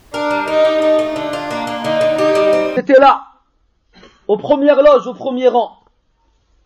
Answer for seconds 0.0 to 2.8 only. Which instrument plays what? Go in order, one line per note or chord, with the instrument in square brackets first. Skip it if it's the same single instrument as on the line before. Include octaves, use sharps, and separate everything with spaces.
[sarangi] D4 [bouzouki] A#4
[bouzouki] G3
[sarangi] D#4 [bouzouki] A#4
[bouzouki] G4
[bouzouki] A3 [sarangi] D#4
[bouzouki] A3
[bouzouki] D3 [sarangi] D4
[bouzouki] F4
A#3
A#3
[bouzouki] D3 [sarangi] D#4
[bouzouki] D3
[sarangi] D#4 [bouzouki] G4
[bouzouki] G3
C4